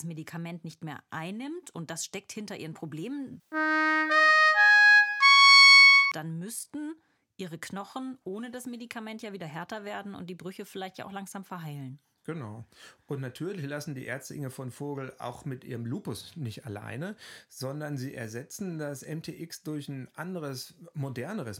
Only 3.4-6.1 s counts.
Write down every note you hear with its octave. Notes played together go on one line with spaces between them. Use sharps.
D#4
D#5
G#5
C#6